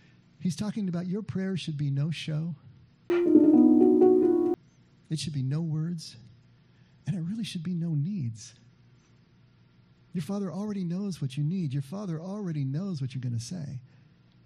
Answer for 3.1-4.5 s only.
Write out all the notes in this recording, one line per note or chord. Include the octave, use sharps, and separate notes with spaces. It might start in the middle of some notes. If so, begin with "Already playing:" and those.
Already playing: F4
D#4
D4
D#4
B3
F#4
F#4
F4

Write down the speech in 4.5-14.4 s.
it should be no words, and it really should be no needs. Your Father already knows what you need. Your Father already knows what you're going to say.